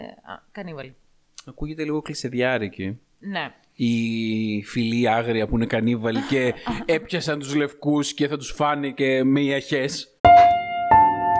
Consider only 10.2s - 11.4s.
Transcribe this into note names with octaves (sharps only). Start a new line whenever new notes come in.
F5
A5